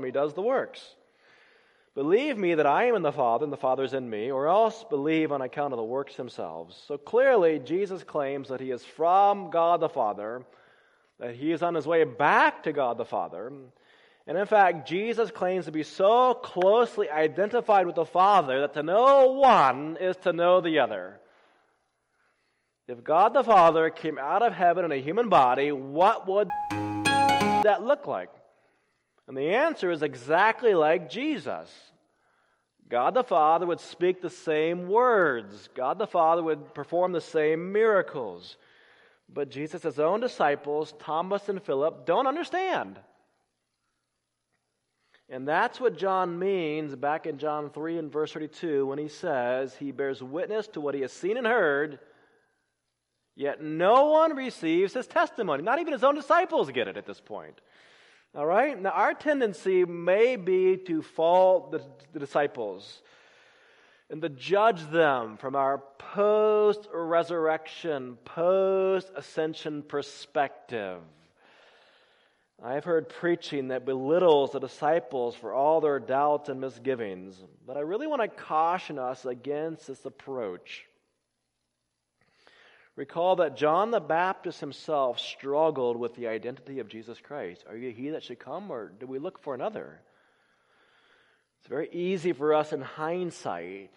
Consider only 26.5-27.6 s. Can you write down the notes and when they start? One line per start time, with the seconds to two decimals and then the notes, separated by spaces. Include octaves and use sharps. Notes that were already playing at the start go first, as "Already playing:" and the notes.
Already playing: G#5
26.70 G#2
27.05 C#4 G#5
27.29 F#5
27.40 G#3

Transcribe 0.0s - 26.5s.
me does the works. Believe me that I am in the Father and the Father is in me, or else believe on account of the works themselves. So clearly, Jesus claims that he is from God the Father, that he is on his way back to God the Father. And in fact, Jesus claims to be so closely identified with the Father that to know one is to know the other. If God the Father came out of heaven in a human body, what would